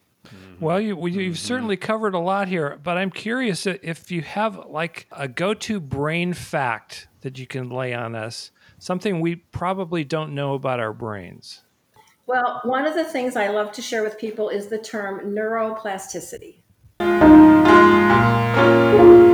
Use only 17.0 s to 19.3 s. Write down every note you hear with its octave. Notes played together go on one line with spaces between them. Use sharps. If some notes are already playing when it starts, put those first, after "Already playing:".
Already playing: F3 G#3 F4
F3 D#4
G#3 F4
A#2
A#3 C#4 F4
G#4
A#2 F4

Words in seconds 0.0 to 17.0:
Mm-hmm. Well, you, well, you've mm-hmm. certainly covered a lot here, but I'm curious if you have like a go to brain fact that you can lay on us, something we probably don't know about our brains. Well, one of the things I love to share with people is the term neuroplasticity.